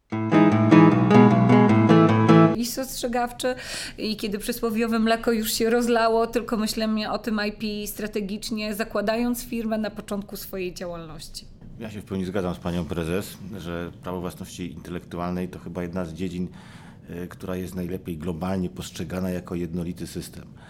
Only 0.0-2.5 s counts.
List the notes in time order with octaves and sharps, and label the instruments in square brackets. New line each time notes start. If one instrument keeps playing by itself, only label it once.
[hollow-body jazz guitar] A2
E3 G#3 D#4
A2
E3 G#3 D#4
B1
B2 G#3
B1
B2 G#3
A2
E3 A3
A2
E3 A3